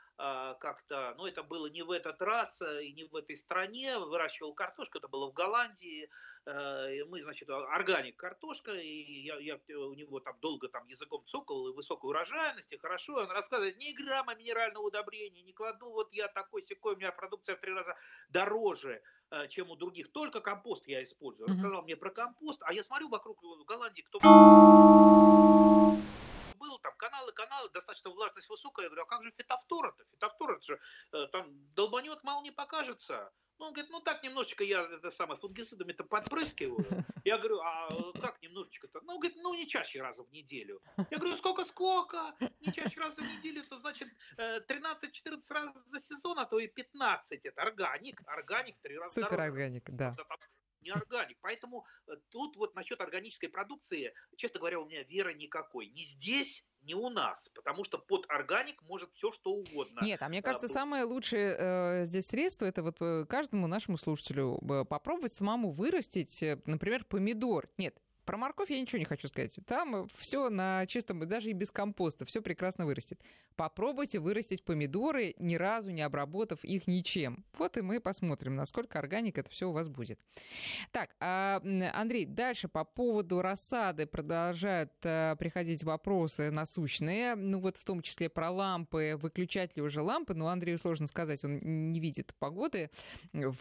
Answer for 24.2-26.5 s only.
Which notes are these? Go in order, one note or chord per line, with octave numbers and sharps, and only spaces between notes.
G#3 D#4 E4 D#5 A5 C#6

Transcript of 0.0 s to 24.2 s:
как-то, ну это было не в этот раз э, и не в этой стране, выращивал картошку, это было в Голландии, э, и мы, значит, органик картошка, и я, я у него там долго там языком цокал, и высокая урожайность, и хорошо, он рассказывает, ни грамма минерального удобрения не кладу, вот я такой секой, у меня продукция в три раза дороже, чем у других. Только компост я использую. Рассказал mm-hmm. мне про компост, а я смотрю вокруг в Голландии, кто